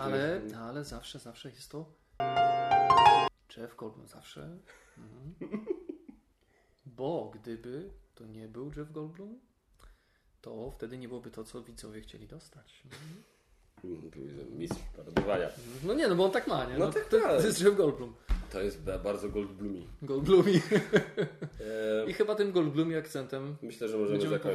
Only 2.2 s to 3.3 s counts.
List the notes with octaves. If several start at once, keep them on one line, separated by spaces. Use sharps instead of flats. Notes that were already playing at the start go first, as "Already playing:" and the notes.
Already playing: C3 F5
F5
G5
C6
A#5
G#5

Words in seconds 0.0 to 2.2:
Ale, jest... ale zawsze, zawsze jest to